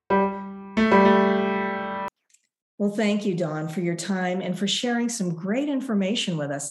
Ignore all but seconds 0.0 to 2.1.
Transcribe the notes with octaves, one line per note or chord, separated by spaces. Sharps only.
G3
A3
G3
A3